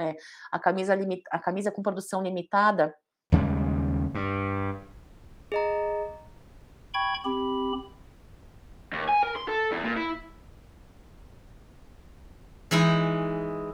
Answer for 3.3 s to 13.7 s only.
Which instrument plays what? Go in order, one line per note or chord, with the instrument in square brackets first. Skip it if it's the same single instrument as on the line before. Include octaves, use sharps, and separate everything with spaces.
[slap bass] D#2 C#3 G3 G#3
G2
[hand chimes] G#4 D#5 A#5
[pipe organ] G5 B5 C#6 G#6
C4 G4 B5
[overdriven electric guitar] D#2
G#5
A#4
C6
A4
E2
A#2
E4
[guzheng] E3 G#3 D#4 E4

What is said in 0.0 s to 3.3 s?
É, a camisa limit, a camisa com produção limitada